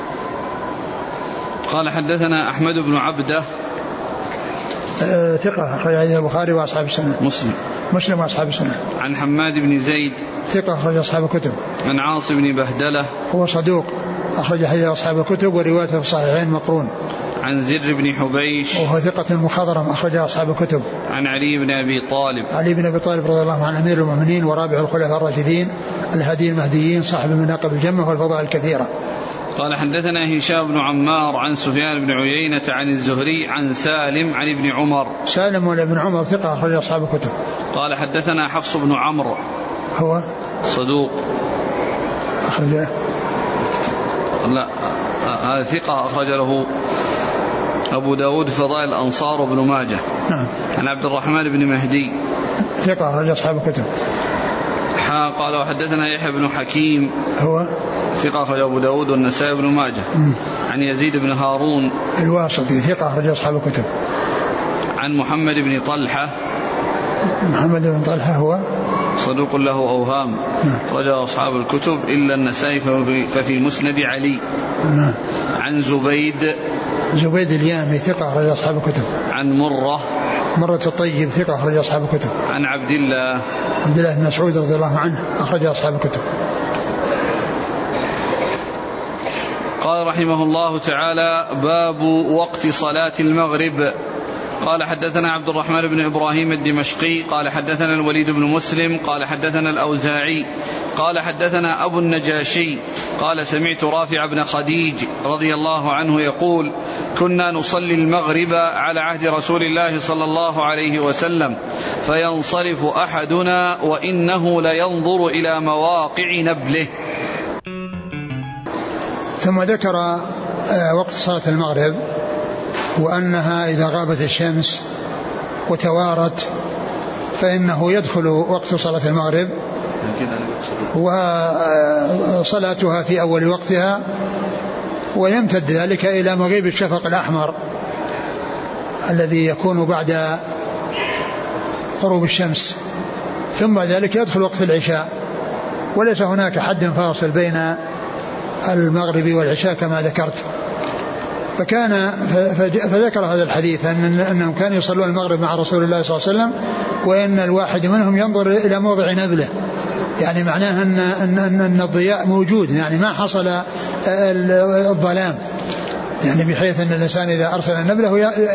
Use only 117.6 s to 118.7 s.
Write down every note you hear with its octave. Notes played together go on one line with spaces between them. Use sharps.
F#3
F2
D3
C3
G#5